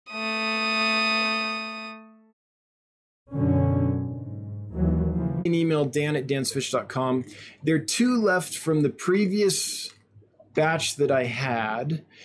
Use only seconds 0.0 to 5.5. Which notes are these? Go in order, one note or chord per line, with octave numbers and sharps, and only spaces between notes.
A3 D#6
F#2 B2 D3 C#4
G#2
D#2 E3 F#3
C#3 E3 F3